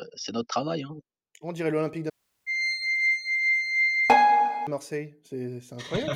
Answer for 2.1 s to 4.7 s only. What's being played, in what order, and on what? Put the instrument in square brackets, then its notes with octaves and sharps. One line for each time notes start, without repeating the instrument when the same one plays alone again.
[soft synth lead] C7
[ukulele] G#5